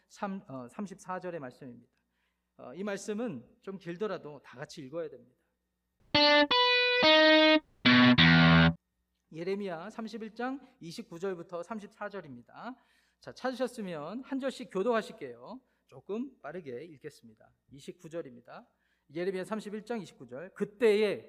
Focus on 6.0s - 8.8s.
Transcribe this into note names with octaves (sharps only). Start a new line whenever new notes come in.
D4
B4
D#4
B2
E2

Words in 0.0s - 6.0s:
3, 어, 34절의 말씀입니다. 어, 이 말씀은 좀 길더라도 다 같이 읽어야 됩니다.